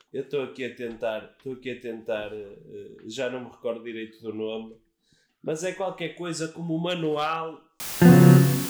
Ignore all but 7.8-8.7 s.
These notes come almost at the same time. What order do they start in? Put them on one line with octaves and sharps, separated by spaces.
F3 B3 C#3 F#3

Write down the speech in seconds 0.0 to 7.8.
Eu estou aqui a tentar, estou aqui a tentar, eh, já não me recordo direito do nome, mas é qualquer coisa como o manual,